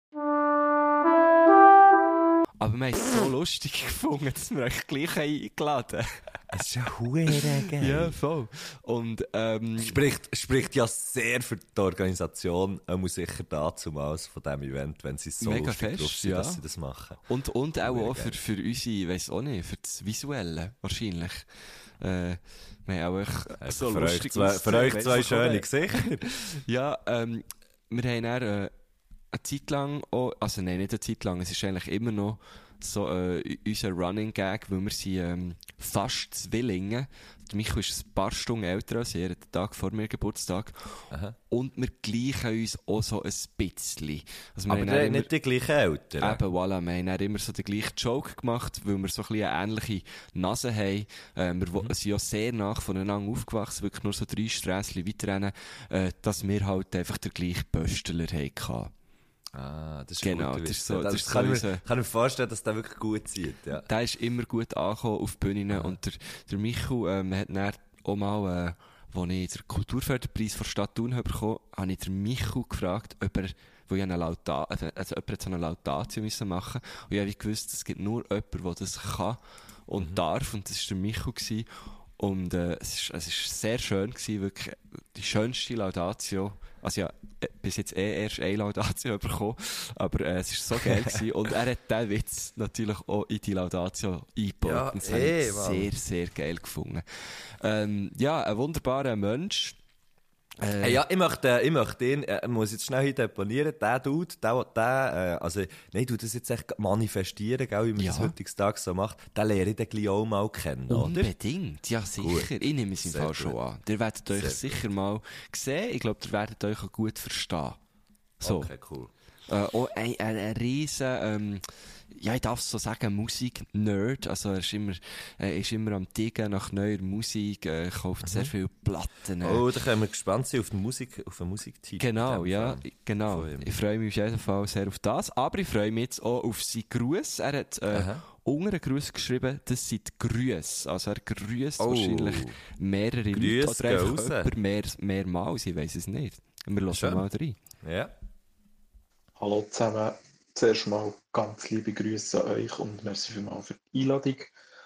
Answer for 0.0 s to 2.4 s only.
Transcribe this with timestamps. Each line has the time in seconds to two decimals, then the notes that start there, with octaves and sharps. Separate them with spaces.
0.15 D4
1.04 E4
1.48 G4
1.92 E4